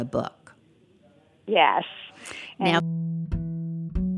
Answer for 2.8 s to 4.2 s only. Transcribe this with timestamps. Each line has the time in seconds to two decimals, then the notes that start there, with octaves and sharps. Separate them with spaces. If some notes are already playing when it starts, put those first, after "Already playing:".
Already playing: E3
3.32 E3
3.95 F#3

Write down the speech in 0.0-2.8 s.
the book. yes. Now,